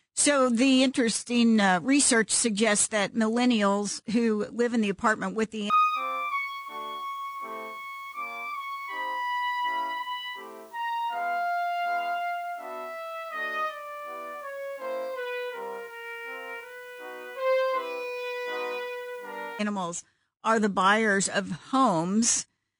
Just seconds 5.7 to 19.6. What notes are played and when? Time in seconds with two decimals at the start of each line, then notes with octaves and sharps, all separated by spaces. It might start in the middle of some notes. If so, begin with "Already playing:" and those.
Already playing: D#6
5.94 C4 F4 D6
6.31 C#6
6.68 A3 D4 F#4 C#6
7.41 A3 C4 E4 G4 C#6
8.14 A#3 C#4 F4 D6
8.52 C#6
8.89 C4 D#4 G4 B5
9.63 A#3 C#4 E4 G4
10.00 B5
10.36 A3 C4 E4 G4
10.73 A#5
11.09 G#3 B3 E4 F5
11.84 G#3 B3 E4
12.57 B3 D4 F#4 E5
13.31 A3 D4 F#4 D#5
13.67 D5
14.05 B3 E4 G4
14.42 C#5
14.78 A#3 C#4 E4 C5
15.16 B4
15.52 G3 C4 F4 A#4
15.89 A#4
16.25 C4 F4
16.63 B4
16.99 B3 D#4 F#4
17.37 C5
17.73 C4 E4 G4 B4
18.47 G#3 B3 D#4 F#4
19.20 G3 B3 D4 A#4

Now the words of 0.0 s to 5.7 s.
so the interesting uh, research suggests that millennials who live in the apartment with the